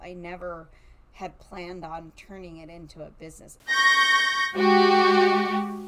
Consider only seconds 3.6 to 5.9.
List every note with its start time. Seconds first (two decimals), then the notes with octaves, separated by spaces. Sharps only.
3.71 C#6 G6 A#6
4.55 G#3 F#4 G4